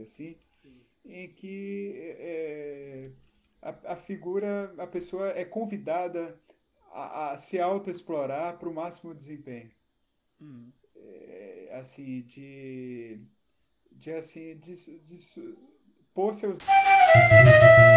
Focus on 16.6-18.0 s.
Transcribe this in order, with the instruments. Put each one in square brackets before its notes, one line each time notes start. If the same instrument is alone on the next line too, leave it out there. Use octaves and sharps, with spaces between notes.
[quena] G5
G5
F#5
E5
[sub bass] A#2 [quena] F5
[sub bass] A2 [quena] E5
[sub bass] B2
[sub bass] A#2 [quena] D#5
[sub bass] A#2 [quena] E5
[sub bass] A#2